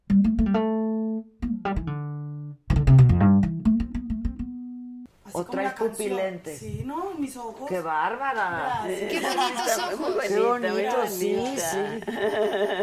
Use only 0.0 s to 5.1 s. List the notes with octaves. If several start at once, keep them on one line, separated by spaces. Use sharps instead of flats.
G3
A3
A3
G3
A3
B3
F3
G3
E3
D3
E3
D3
C3
B2
F2
G2
E3
A3
C4
B3
A3
C4
B3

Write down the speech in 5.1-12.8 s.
Así ¿O traes pupilentes? Sí, no, mis ojos. ¡Qué bárbara! Gracias. Qué bonitos Está muy ojos. Qué bonito, sí, sí.